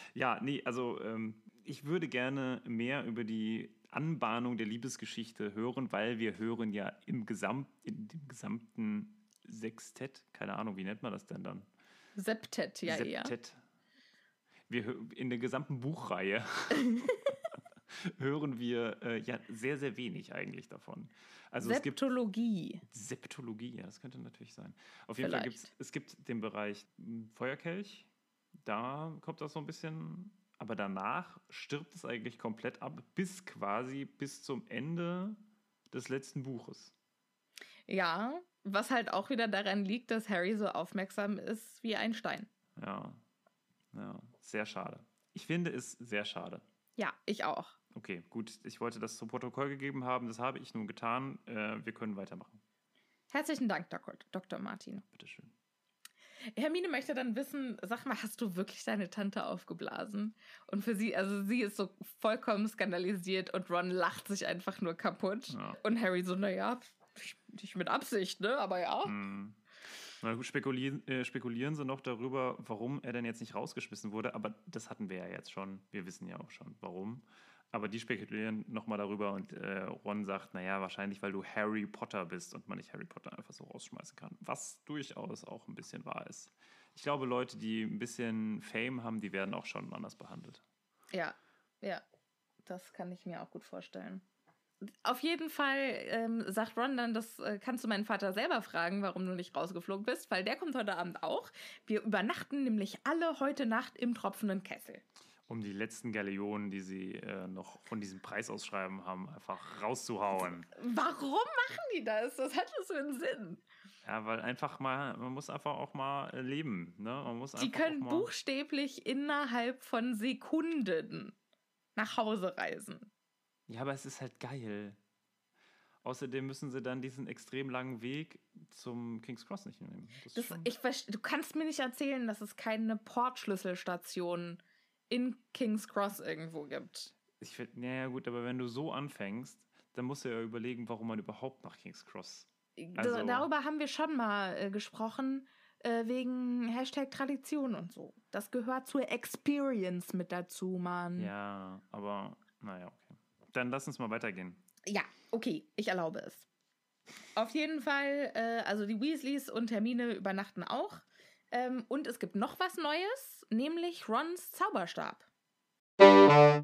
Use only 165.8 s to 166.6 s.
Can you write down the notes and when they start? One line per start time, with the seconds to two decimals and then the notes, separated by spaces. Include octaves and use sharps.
165.99 G2 G3
166.28 D3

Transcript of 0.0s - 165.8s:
Ja, nee, also ähm, ich würde gerne mehr über die Anbahnung der Liebesgeschichte hören, weil wir hören ja im Gesamt, in dem gesamten Sextett, keine Ahnung, wie nennt man das denn dann? Septet ja eher. Septett. Wir in der gesamten Buchreihe hören wir äh, ja sehr, sehr wenig eigentlich davon. Also es gibt Septologie. Septologie, ja, das könnte natürlich sein. Auf jeden Fall gibt Vielleicht. es gibt den Bereich m, Feuerkelch, da kommt das so ein bisschen, aber danach stirbt es eigentlich komplett ab, bis quasi bis zum Ende des letzten Buches. Ja, was halt auch wieder daran liegt, dass Harry so aufmerksam ist wie ein Stein. Ja, ja, sehr schade. Ich finde es sehr schade. Ja, ich auch. Okay, gut, ich wollte das zum Protokoll gegeben haben, das habe ich nun getan. Äh, wir können weitermachen. Herzlichen Dank, Dr. Martin. Bitteschön. Hermine möchte dann wissen, sag mal, hast du wirklich deine Tante aufgeblasen? Und für sie, also sie ist so vollkommen skandalisiert und Ron lacht sich einfach nur kaputt. Ja. Und Harry so, naja, nicht mit Absicht, ne? Aber ja. Hm. Na gut, spekulieren, äh, spekulieren sie noch darüber, warum er denn jetzt nicht rausgeschmissen wurde. Aber das hatten wir ja jetzt schon. Wir wissen ja auch schon, warum. Aber die spekulieren nochmal darüber und äh, Ron sagt, naja, wahrscheinlich, weil du Harry Potter bist und man nicht Harry Potter einfach so rausschmeißen kann. Was durchaus auch ein bisschen wahr ist. Ich glaube, Leute, die ein bisschen Fame haben, die werden auch schon anders behandelt. Ja, ja. Das kann ich mir auch gut vorstellen. Auf jeden Fall ähm, sagt Ron dann, das äh, kannst du meinen Vater selber fragen, warum du nicht rausgeflogen bist, weil der kommt heute Abend auch. Wir übernachten nämlich alle heute Nacht im tropfenden Kessel. Um die letzten Galeonen, die sie äh, noch von diesem Preisausschreiben haben, einfach rauszuhauen. Warum machen die das? Was hat das für einen Sinn? Ja, weil einfach mal, man muss einfach auch mal äh, leben. Ne? Man muss Die können buchstäblich innerhalb von Sekunden nach Hause reisen. Ja, aber es ist halt geil. Außerdem müssen sie dann diesen extrem langen Weg zum King's Cross nicht nehmen. Das Das, ich, du kannst mir nicht erzählen, dass es keine Portschlüsselstation in King's Cross irgendwo gibt. ich find, naja, gut, aber wenn du so anfängst, dann musst du ja überlegen, warum man überhaupt nach King's Cross. Also- Da- Darüber haben wir schon mal äh, gesprochen, äh, wegen Hashtag Tradition und so. Das gehört zur Experience mit dazu, Mann. Ja, aber naja, okay. Dann lass uns mal weitergehen. Ja, okay, ich erlaube es. Auf jeden Fall, äh, also die Weasleys und Hermine übernachten auch. Ähm, und es gibt noch was Neues, nämlich Rons Zauberstab.